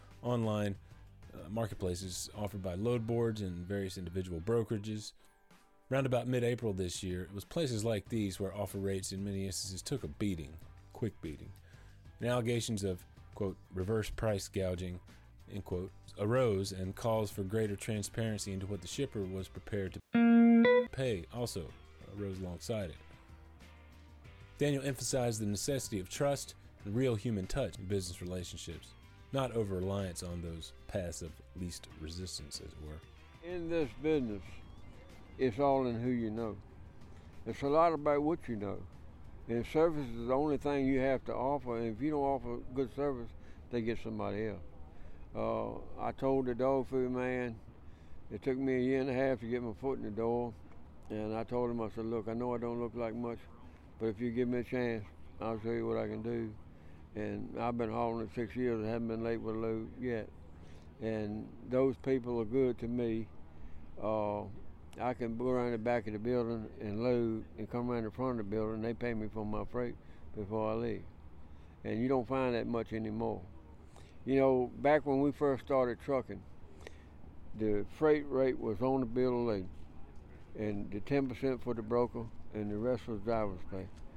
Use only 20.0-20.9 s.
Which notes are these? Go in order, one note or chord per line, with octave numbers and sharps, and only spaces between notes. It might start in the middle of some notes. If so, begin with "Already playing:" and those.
A#3
B4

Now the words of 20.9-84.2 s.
pay also arose alongside it. Daniel emphasized the necessity of trust and real human touch in business relationships, not over reliance on those paths of least resistance, as it were. In this business, it's all in who you know. It's a lot about what you know. And service is the only thing you have to offer. And if you don't offer good service, they get somebody else. Uh, I told the dog food man, it took me a year and a half to get my foot in the door. And I told him, I said, look, I know I don't look like much, but if you give me a chance, I'll show you what I can do. And I've been hauling it six years and haven't been late with a load yet. And those people are good to me. Uh, I can go around the back of the building and load and come around the front of the building. They pay me for my freight before I leave. And you don't find that much anymore. You know, back when we first started trucking, the freight rate was on the bill of lading. And the 10% for the broker and the rest was driver's pay